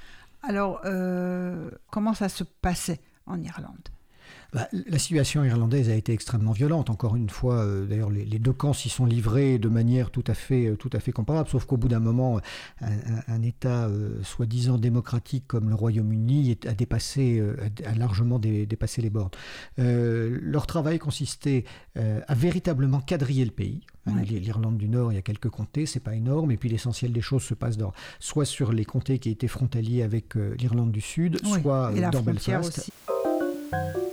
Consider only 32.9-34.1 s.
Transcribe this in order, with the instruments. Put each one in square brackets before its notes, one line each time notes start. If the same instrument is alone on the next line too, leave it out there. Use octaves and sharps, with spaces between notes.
[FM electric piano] G4 A#4 C5 C#5 E5 D#6
D#4 F4 C5 D#5 E5 G5
D4 F4 C#5 F#6
D4
F#2 D#3 C5 F#5 G6 G#6
F4 F#4 D5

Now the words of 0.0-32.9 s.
Alors, euh, comment ça se passait en Irlande? Bah, la situation irlandaise a été extrêmement violente. Encore une fois, euh, d'ailleurs, les, deux camps s'y sont livrés de manière tout à fait, euh, tout à fait comparable, sauf qu'au bout d'un moment, un, État euh, soi-disant démocratique comme le Royaume-Uni a dépassé, a largement dépassé les bornes. leur travail consistait à véritablement quadriller le pays. Hein, L'Irlande du Nord, il y a quelques comtés, c'est pas énorme, et puis l'essentiel des choses se passe dans, soit sur les comtés qui étaient frontaliers avec l'Irlande du Sud, soit dans Belfast.